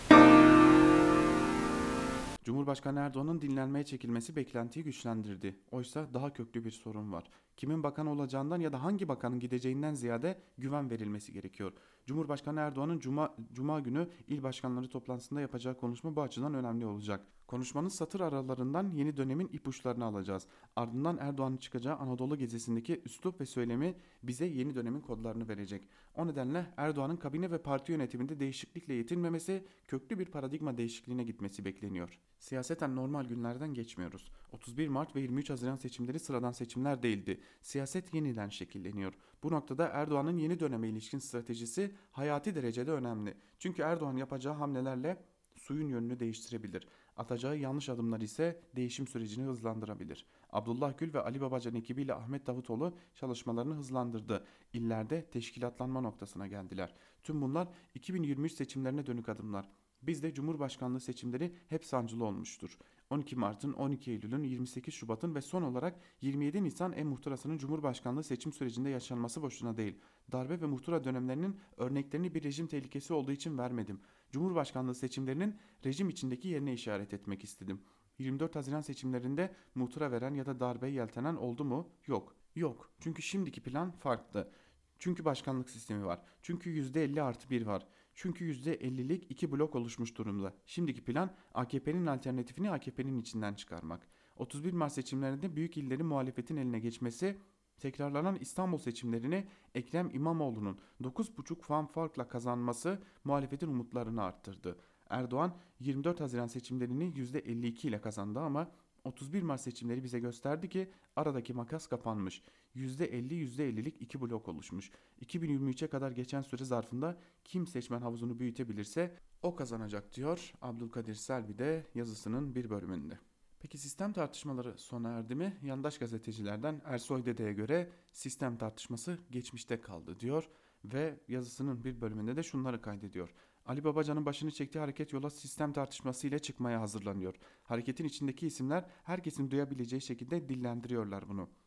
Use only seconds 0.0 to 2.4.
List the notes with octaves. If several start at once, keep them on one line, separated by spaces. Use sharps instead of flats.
C3 F3 A#3 D4 D#4 D6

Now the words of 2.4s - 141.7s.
Cumhurbaşkanı Erdoğan'ın dinlenmeye çekilmesi beklentiyi güçlendirdi. Oysa daha köklü bir sorun var. Kimin bakan olacağından ya da hangi bakanın gideceğinden ziyade güven verilmesi gerekiyor. Cumhurbaşkanı Erdoğan'ın Cuma, Cuma günü il başkanları toplantısında yapacağı konuşma bu açıdan önemli olacak. Konuşmanın satır aralarından yeni dönemin ipuçlarını alacağız. Ardından Erdoğan'ın çıkacağı Anadolu gezisindeki üslup ve söylemi bize yeni dönemin kodlarını verecek. O nedenle Erdoğan'ın kabine ve parti yönetiminde değişiklikle yetinmemesi, köklü bir paradigma değişikliğine gitmesi bekleniyor. Siyaseten normal günlerden geçmiyoruz. 31 Mart ve 23 Haziran seçimleri sıradan seçimler değildi. Siyaset yeniden şekilleniyor. Bu noktada Erdoğan'ın yeni döneme ilişkin stratejisi hayati derecede önemli. Çünkü Erdoğan yapacağı hamlelerle suyun yönünü değiştirebilir. Atacağı yanlış adımlar ise değişim sürecini hızlandırabilir. Abdullah Gül ve Ali Babacan ekibiyle Ahmet Davutoğlu çalışmalarını hızlandırdı. İllerde teşkilatlanma noktasına geldiler. Tüm bunlar 2023 seçimlerine dönük adımlar. Bizde Cumhurbaşkanlığı seçimleri hep sancılı olmuştur. 12 Mart'ın, 12 Eylül'ün, 28 Şubat'ın ve son olarak 27 Nisan en muhtırasının Cumhurbaşkanlığı seçim sürecinde yaşanması boşuna değil. Darbe ve muhtıra dönemlerinin örneklerini bir rejim tehlikesi olduğu için vermedim. Cumhurbaşkanlığı seçimlerinin rejim içindeki yerine işaret etmek istedim. 24 Haziran seçimlerinde muhtıra veren ya da darbe yeltenen oldu mu? Yok. Yok. Çünkü şimdiki plan farklı. Çünkü başkanlık sistemi var. Çünkü %50 artı 1 var. Çünkü %50'lik iki blok oluşmuş durumda. Şimdiki plan AKP'nin alternatifini AKP'nin içinden çıkarmak. 31 Mart seçimlerinde büyük illerin muhalefetin eline geçmesi Tekrarlanan İstanbul seçimlerini Ekrem İmamoğlu'nun 9,5 fan farkla kazanması muhalefetin umutlarını arttırdı. Erdoğan 24 Haziran seçimlerini %52 ile kazandı ama 31 Mart seçimleri bize gösterdi ki aradaki makas kapanmış. %50 %50'lik iki blok oluşmuş. 2023'e kadar geçen süre zarfında kim seçmen havuzunu büyütebilirse o kazanacak diyor Abdülkadir Selvi de yazısının bir bölümünde. Peki sistem tartışmaları sona erdi mi? Yandaş gazetecilerden Ersoy Dede'ye göre sistem tartışması geçmişte kaldı diyor ve yazısının bir bölümünde de şunları kaydediyor. Ali Babacan'ın başını çektiği hareket yola sistem tartışması ile çıkmaya hazırlanıyor. Hareketin içindeki isimler herkesin duyabileceği şekilde dillendiriyorlar bunu.